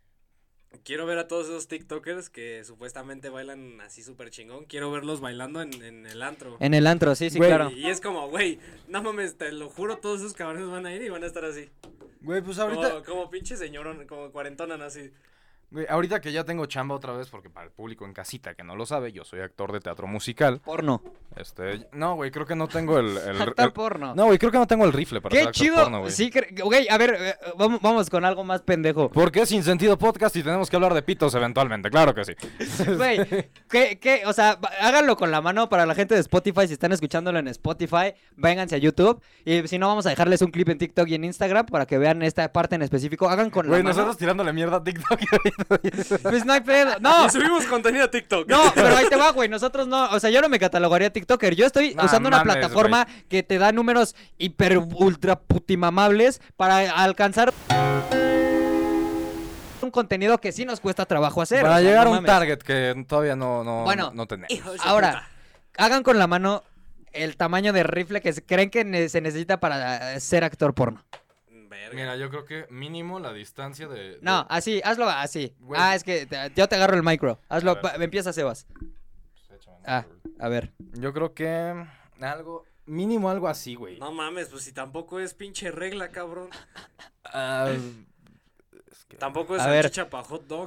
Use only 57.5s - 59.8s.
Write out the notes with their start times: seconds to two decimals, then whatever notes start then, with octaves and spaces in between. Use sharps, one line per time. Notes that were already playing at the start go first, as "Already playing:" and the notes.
57.70 C#3 F4 C5 F#5
58.11 C4 E4 G#4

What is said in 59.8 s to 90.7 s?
un contenido que sí nos cuesta trabajo hacer. para o sea, llegar no a un mames. target que todavía no, no, Bueno, no, tenemos. Ahora, hagan con la mano el tamaño de rifle que se- creen que ne- se necesita para ser actor porno. Verga. Mira, yo creo que mínimo la distancia de... No, de- así, hazlo así. Güey. Ah, es que te- yo te agarro el micro. Hazlo, A ver. pa- empieza Sebas. Échame, no, Ah, güey. a ver. Yo creo que algo, mínimo algo así, güey. No mames, pues si tampoco es pinche regla, cabrón. Ah, es que- Tampoco es A ver. salchicha pa' hot dog.